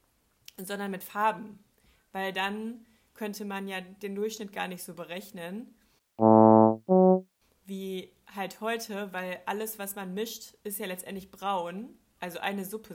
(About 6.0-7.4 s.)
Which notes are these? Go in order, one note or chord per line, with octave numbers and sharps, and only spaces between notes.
A2
F#3